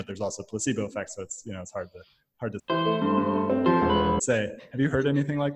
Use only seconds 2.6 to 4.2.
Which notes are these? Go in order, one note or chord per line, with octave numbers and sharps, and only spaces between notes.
E3 C5
A3
G2
G2
A3
C4
F3 C5
E1
B4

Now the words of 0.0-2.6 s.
But there's also placebo effects, so it's you know it's hard to hard to